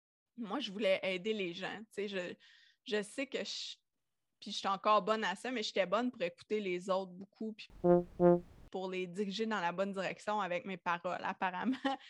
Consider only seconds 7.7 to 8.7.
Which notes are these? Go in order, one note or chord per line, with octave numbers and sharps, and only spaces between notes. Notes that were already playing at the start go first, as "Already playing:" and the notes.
F3
F3